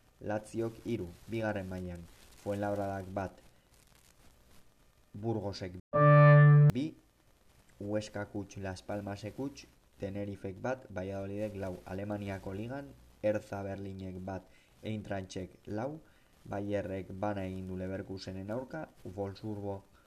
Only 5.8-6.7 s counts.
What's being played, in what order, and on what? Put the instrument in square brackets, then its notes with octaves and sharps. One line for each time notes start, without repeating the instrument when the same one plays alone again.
[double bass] D3 [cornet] D5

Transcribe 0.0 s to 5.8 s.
Latziok iru, bigarren mailan. Fuenlabradak bat, Burgosek